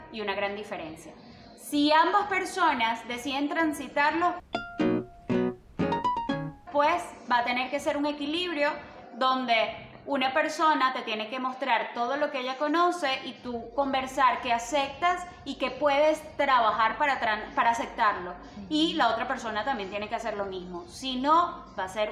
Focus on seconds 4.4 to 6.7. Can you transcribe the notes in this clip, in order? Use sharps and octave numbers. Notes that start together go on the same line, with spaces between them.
F5
B2 F#3 A#3 D#4
B2 F#3 B3
F2 D#3 G#3 C#4
A#5
B5
A#5
D#3 G#3 C#4 G#5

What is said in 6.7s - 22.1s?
pues va a tener que ser un equilibrio donde una persona te tiene que mostrar todo lo que ella conoce y tú conversar que aceptas y que puedes trabajar para, tran- para aceptarlo. Y la otra persona también tiene que hacer lo mismo. Si no, va a ser